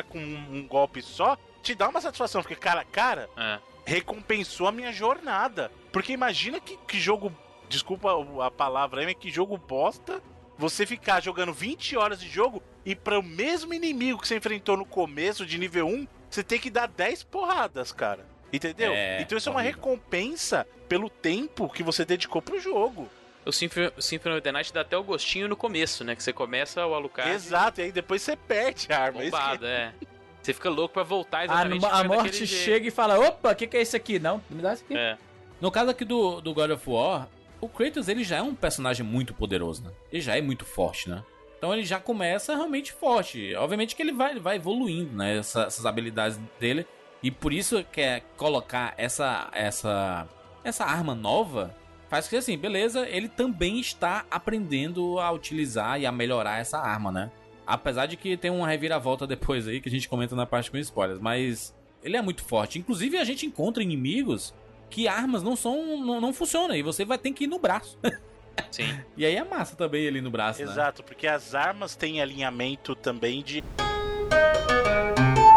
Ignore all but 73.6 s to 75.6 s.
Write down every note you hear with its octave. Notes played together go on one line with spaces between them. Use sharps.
G#4
D#4
D#5
B3
G#3
C3
A4